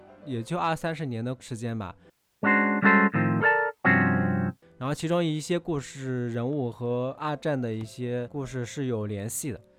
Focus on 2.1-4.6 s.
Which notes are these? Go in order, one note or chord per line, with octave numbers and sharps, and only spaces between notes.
G#3 C#4 D4 F#4 C5
G3 G#3 C#4 F#4 A4 C5
A2 D#3 F3 C4
A4 A#4 C#5 D5 A5
G2 C3 F3 C4 C#4 F#4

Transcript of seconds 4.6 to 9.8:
然后其中一些故事人物和二战的一些故事是有联系的。